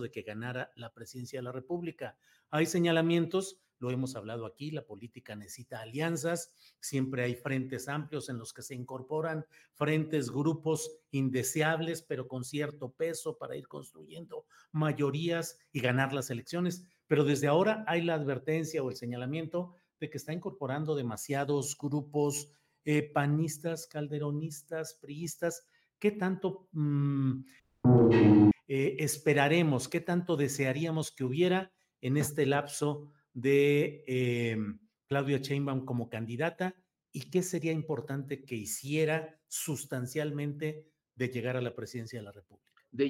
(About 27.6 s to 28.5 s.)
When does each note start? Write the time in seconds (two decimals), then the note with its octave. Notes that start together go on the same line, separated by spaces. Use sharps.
27.84 B2
27.92 A#2
27.99 A2
28.21 G#2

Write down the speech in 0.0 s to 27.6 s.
de que ganara la presidencia de la República? Hay señalamientos, lo hemos hablado aquí, la política necesita alianzas, siempre hay frentes amplios en los que se incorporan frentes, grupos indeseables, pero con cierto peso para ir construyendo mayorías y ganar las elecciones. Pero desde ahora hay la advertencia o el señalamiento de que está incorporando demasiados grupos eh, panistas, calderonistas, priistas, ¿qué tanto mm,